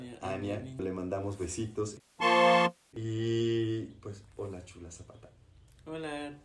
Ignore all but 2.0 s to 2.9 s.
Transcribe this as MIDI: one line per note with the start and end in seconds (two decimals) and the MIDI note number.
2.21 2.66 53
2.21 2.66 58
2.21 2.66 81
2.21 2.66 84
2.21 2.66 85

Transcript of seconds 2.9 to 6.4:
Y pues, hola chula Zapata. Hola.